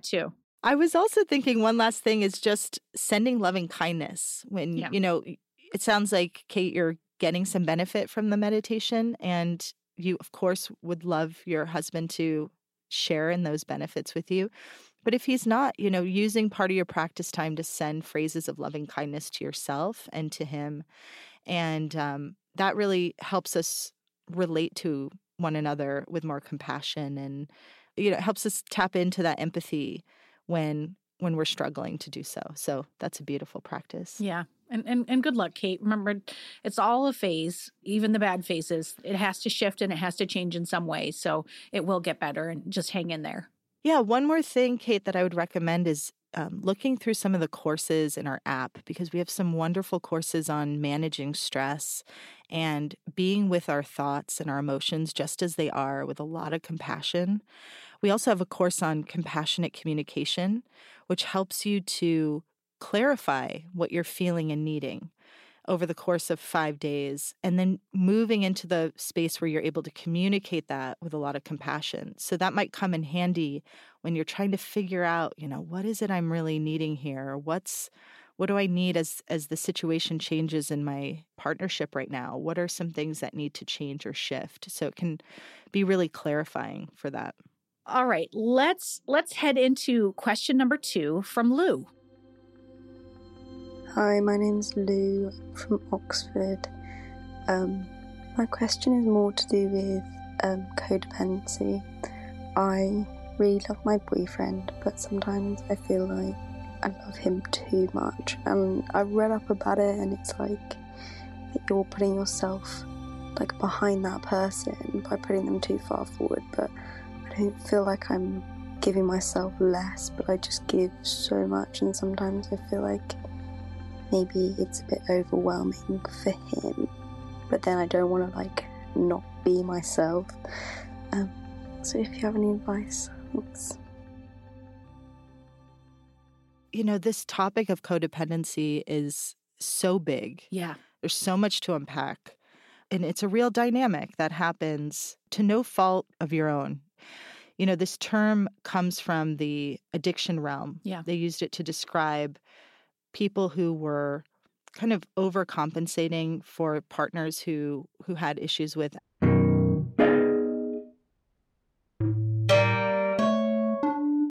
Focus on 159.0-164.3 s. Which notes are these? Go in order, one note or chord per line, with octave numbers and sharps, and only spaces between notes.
F#2 B2 D#3
B3 D#4 G#4 D5 D#5 F5
A2
G3 A#3
A3 C#5
D4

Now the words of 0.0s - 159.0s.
too I was also thinking one last thing is just sending loving kindness when Yeah. you know It sounds like, Kate, you're getting some benefit from the meditation. And you, of course, would love your husband to share in those benefits with you. But if he's not, you know, using part of your practice time to send phrases of loving kindness to yourself and to him. And um, that really helps us relate to one another with more compassion and you know helps us tap into that empathy when when we're struggling to do so so that's a beautiful practice yeah and, and and good luck kate. Remember it's all a phase even the bad phases. It has to shift and it has to change in some way so it will get better and just hang in there. Yeah one more thing kate that i would recommend is um, looking through some of the courses in our app because we have some wonderful courses on managing stress and being with our thoughts and our emotions just as they are with a lot of compassion. We also have a course on compassionate communication, which helps you to clarify what you're feeling and needing over the course of five days, and then moving into the space where you're able to communicate that with a lot of compassion. So that might come in handy when you're trying to figure out, you know, what is it I'm really needing here? What's what do I need as as the situation changes in my partnership right now? What are some things that need to change or shift? So it can be really clarifying for that. All right, let's let's head into question number 2 from Lou. Hi, my name's Lou from Oxford. Um, my question is more to do with um, codependency. I really love my boyfriend, but sometimes I feel like I love him too much. And I've read up about it, and it's like that you're putting yourself like behind that person by putting them too far forward. But I don't feel like I'm giving myself less, but I just give so much, and sometimes I feel like maybe it's a bit overwhelming for him, but then I don't want to like not be myself. Um, so if you have any advice, thanks. You know, this topic of codependency is so big. Yeah. There's so much to unpack. And it's a real dynamic that happens to no fault of your own. You know, this term comes from the addiction realm. Yeah. They used it to describe people who were kind of overcompensating for partners who who had issues with